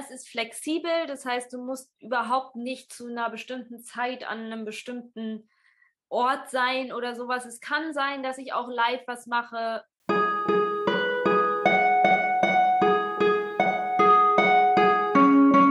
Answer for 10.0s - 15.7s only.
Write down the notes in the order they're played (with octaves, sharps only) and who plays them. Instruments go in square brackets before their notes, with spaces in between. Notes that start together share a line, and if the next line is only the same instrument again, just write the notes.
[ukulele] G#4
G#4
B4
G#4
F#5
F#5
F#5
G#4
G#4
F#5
G#4
F#5
G#4
C#4
C#4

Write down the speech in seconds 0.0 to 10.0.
es ist flexibel, das heißt, du musst überhaupt nicht zu einer bestimmten Zeit an einem bestimmten Ort sein oder sowas. Es kann sein, dass ich auch live was mache